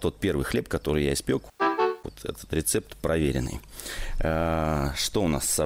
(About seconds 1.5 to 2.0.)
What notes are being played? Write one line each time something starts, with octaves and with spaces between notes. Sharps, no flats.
E4 G4
F#4 A4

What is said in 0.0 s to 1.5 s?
тот первый хлеб, который я испек.